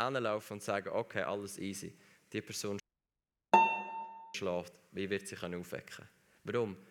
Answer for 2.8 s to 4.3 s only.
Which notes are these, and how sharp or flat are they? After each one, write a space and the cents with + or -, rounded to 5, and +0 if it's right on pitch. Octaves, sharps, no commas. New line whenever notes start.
A5 +45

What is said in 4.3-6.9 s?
schläft, wie wird sie aufwecken können? Warum?